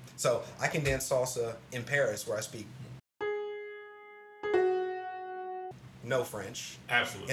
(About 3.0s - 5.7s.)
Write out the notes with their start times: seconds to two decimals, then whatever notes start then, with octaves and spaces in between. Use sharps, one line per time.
3.21 G#4
4.43 G#4
4.54 F#4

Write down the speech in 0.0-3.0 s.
so i can dance salsa in paris where i speak